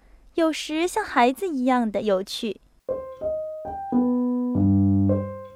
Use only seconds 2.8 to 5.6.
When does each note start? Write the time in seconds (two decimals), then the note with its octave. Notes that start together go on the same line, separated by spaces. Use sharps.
2.89 C5
3.21 D#5
3.65 G5
3.92 B3
4.55 G2
5.09 C5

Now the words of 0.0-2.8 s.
有时像孩子一样的有趣，